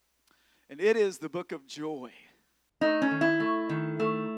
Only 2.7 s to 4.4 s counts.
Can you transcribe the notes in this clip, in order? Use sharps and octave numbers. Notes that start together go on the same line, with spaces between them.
A3 D#4
C#4
D#3
E4
A3
D#3
A3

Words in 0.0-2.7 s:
And it is the book of joy.